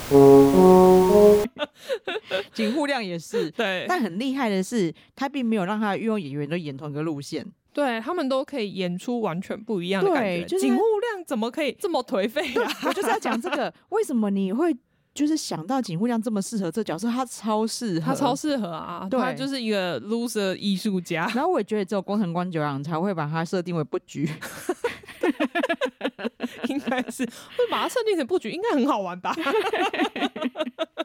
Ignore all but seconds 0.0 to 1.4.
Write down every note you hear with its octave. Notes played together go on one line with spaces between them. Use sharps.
C#3
F#3
G#3